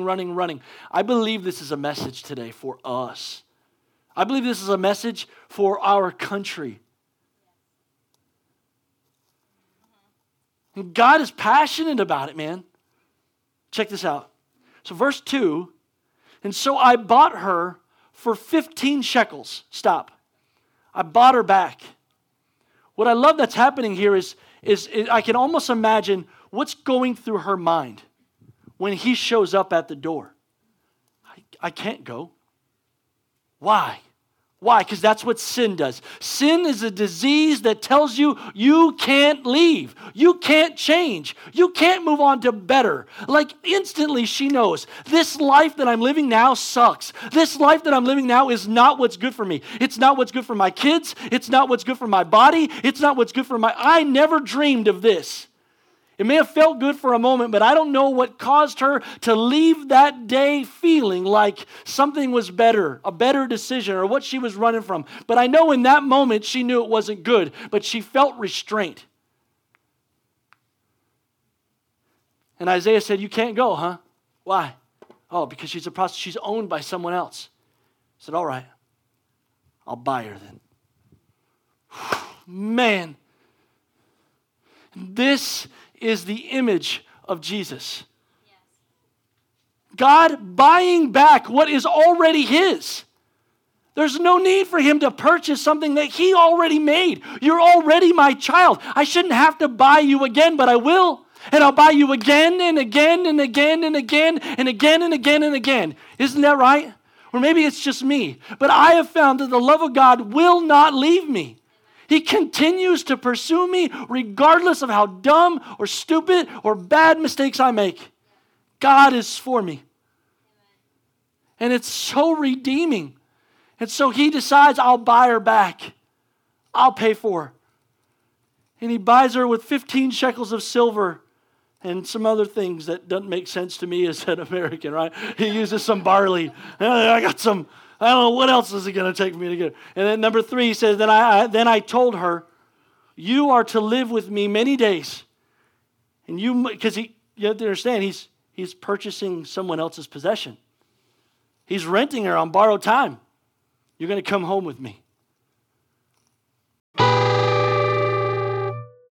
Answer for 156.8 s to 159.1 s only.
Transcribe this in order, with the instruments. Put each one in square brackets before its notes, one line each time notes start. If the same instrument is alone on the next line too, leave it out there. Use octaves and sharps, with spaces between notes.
[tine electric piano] A#2 [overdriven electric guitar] G4 G#4 [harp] B4 [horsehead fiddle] D5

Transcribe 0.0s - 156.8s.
running, running. I believe this is a message today for us. I believe this is a message for our country. And God is passionate about it, man. Check this out. So, verse 2 and so I bought her for 15 shekels. Stop. I bought her back. What I love that's happening here is, is, is I can almost imagine what's going through her mind when he shows up at the door. I, I can't go. Why? Why? Because that's what sin does. Sin is a disease that tells you you can't leave. You can't change. You can't move on to better. Like instantly, she knows this life that I'm living now sucks. This life that I'm living now is not what's good for me. It's not what's good for my kids. It's not what's good for my body. It's not what's good for my. I never dreamed of this. It may have felt good for a moment, but I don't know what caused her to leave that day feeling like something was better, a better decision, or what she was running from. But I know in that moment she knew it wasn't good, but she felt restraint. And Hosea said, You can't go, huh? Why? Oh, because she's a prostitute. She's owned by someone else. I said, All right, I'll buy her then. Man, this is the image of Jesus. God buying back what is already His. There's no need for Him to purchase something that He already made. You're already my child. I shouldn't have to buy you again, but I will. And I'll buy you again and again and again and again and again and again and again. Isn't that right? Or maybe it's just me. But I have found that the love of God will not leave me. He continues to pursue me regardless of how dumb or stupid or bad mistakes I make. God is for me. And it's so redeeming. And so he decides, I'll buy her back. I'll pay for her. And he buys her with 15 shekels of silver and some other things that doesn't make sense to me as an American, right? He uses some barley. I got some I don't know what else is it going to take for me to get. her. And then number three he says, then I, I, then I told her, you are to live with me many days. And you, because he, you have to understand, he's, he's purchasing someone else's possession. He's renting her on borrowed time. You're going to come home with me.